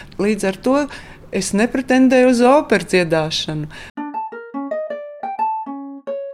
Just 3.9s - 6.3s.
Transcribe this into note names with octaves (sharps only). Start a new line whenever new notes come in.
D4
A5
A#4
C#4
D#5
D5
G5
A5
C#4
C#5